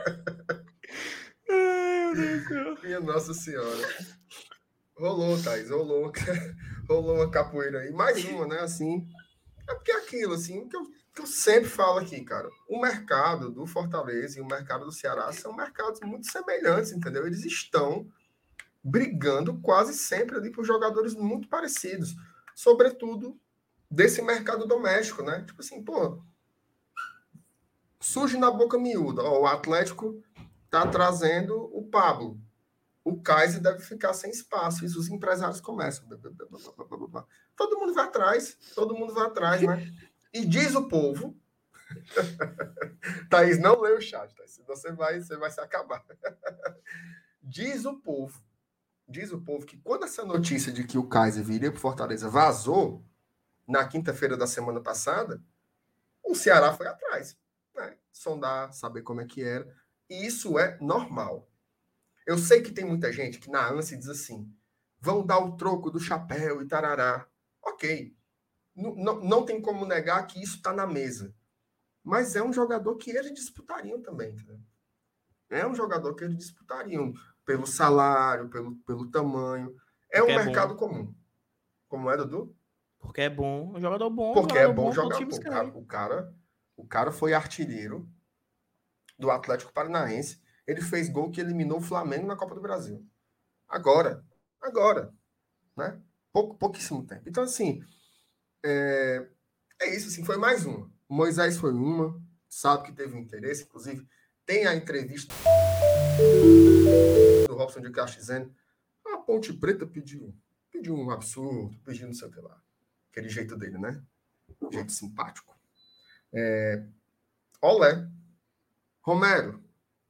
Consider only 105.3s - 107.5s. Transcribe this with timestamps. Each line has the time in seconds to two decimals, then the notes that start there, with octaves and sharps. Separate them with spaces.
105.46 F#2 E5
105.71 F#2
105.82 D5
105.95 D3
106.19 F#3 A4
106.33 F#4
106.43 F#2 E4
106.67 F#2 F#4
106.86 D5
106.92 E2 B4
107.15 E3 A4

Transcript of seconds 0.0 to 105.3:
Ai, meu Deus Minha Nossa Senhora. Rolou, Thais, rolou. rolou uma capoeira aí. Mais uma, né? Assim. É porque é aquilo, assim, que eu, que eu sempre falo aqui, cara. O mercado do Fortaleza e o mercado do Ceará são mercados muito semelhantes, entendeu? Eles estão brigando quase sempre ali por jogadores muito parecidos, sobretudo desse mercado doméstico, né? Tipo assim, pô, surge na boca miúda, ó, o Atlético tá trazendo o Pablo. O Kaiser deve ficar sem espaço. Isso os empresários começam. Todo mundo vai atrás, todo mundo vai atrás, né? E diz o povo. Thaís, não lê o chat, Thaís. Você vai, você vai se acabar. diz o povo diz o povo que quando essa notícia de que o Kaiser viria para Fortaleza vazou na quinta-feira da semana passada, o Ceará foi atrás? Sondar, saber como é que era. E isso é normal. Eu sei que tem muita gente que na ânsia diz assim: vão dar o troco do chapéu e tarará. Ok. N não tem como negar que isso está na mesa. Mas é um jogador que eles disputariam também. É um jogador que eles disputariam pelo salário, pelo, pelo tamanho. É Porque um é mercado bom. comum. Como é, Dudu? Porque é bom, um jogador bom. Porque é jogador é bom, jogar. Pô, o, cara, o, cara, o cara foi artilheiro do Atlético Paranaense. Ele fez gol que eliminou o Flamengo na Copa do Brasil. Agora, agora, né? Pouco, pouquíssimo tempo. Então, assim, é, é isso, assim, foi mais uma. Moisés foi uma, sabe que teve um interesse, inclusive tem a entrevista